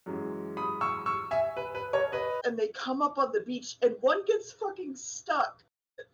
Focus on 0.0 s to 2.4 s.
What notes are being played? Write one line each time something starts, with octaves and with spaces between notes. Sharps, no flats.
F#2 E3 G#3
B5 D#6
C#6 E6
C#6 E6
E5 G#5
B4
B4
A#4 C#5
B4 D#5